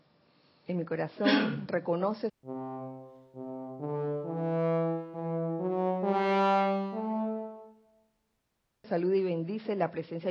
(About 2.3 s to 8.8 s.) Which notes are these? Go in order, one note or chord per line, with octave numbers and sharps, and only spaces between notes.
C3
C3
D3
E3
E3
F#3
G3
A3